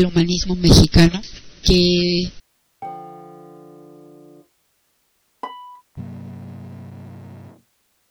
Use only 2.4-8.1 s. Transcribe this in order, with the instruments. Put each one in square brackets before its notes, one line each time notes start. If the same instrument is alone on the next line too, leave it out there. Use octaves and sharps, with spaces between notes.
[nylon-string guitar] D3 F3 [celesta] G5
[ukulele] B5
[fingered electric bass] G2 C3 F#3 A#3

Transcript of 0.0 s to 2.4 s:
humanismo mexicano, que